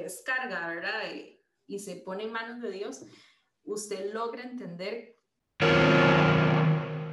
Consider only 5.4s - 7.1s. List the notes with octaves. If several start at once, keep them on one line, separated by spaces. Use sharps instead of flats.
D#3 F#3 C4 F4 A#4 C#5